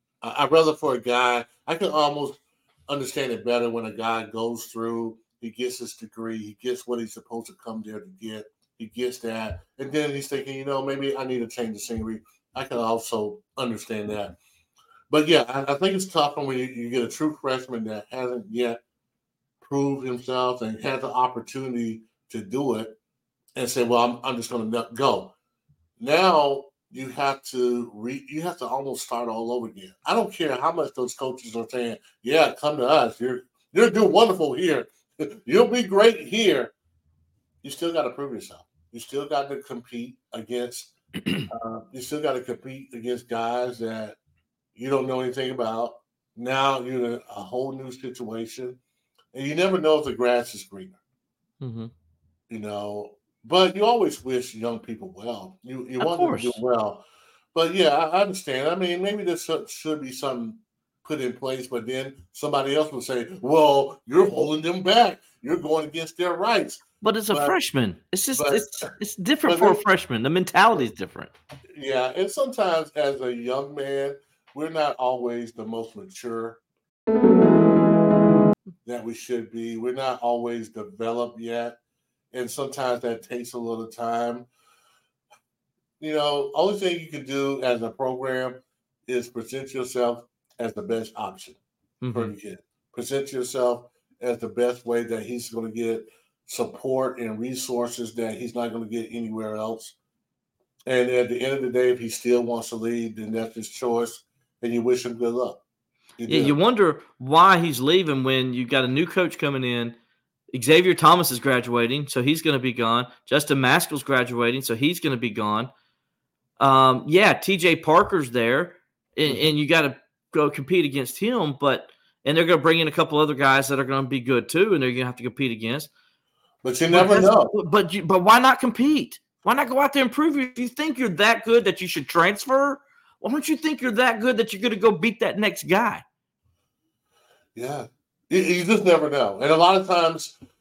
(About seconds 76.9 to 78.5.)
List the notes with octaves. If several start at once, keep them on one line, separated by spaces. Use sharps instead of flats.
A3
B3
F#3 A3
E3 G#3
E3 G#3
E3 G#3
D#3
E3